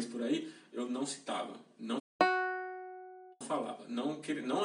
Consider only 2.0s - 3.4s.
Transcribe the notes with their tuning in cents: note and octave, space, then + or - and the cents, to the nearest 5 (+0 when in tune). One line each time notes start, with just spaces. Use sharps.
F#4 +0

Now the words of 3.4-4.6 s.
falava, não queria, não